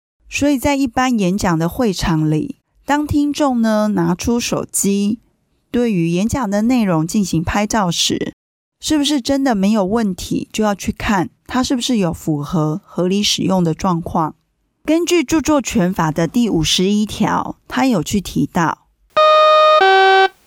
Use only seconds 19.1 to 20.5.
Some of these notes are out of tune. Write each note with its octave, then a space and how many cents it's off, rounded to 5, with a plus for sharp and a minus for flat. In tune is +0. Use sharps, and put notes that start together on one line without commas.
D#5 -10
G4 -35